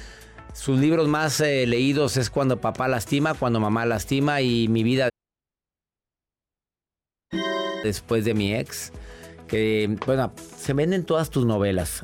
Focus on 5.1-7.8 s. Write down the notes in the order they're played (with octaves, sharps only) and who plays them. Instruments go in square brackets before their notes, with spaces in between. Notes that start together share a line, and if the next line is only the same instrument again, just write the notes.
[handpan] F#3 G3 E4 [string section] C6 G6 A#6